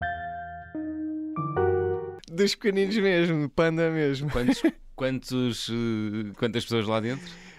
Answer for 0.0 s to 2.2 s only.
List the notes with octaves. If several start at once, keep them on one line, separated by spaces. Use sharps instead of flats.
E2 F5 G6 A6
D#4
D3 E3 D6
F#2 F#4 G4 A#4 F#6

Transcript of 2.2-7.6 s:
Dos pequeninos mesmo, Panda mesmo. Quantos, quantos, uh, quantas pessoas lá dentro?